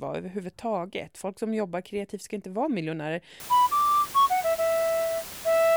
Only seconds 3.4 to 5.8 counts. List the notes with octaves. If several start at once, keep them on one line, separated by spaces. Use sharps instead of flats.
B5
D6
C#6
F#5
E5
E5
E5